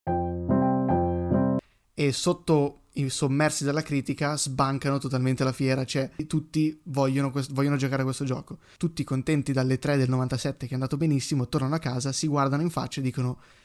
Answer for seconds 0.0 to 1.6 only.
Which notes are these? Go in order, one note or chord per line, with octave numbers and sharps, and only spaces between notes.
F2 G5
C3 G3 C4
G5
F2 G5
C3 G3 C4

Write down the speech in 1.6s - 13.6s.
e sotto i sommersi dalla critica sbancano totalmente la fiera, cioè tutti vogliono, quest- vogliono giocare a questo gioco. Tutti contenti dalle 3 del 97 che è andato benissimo, tornano a casa, si guardano in faccia e dicono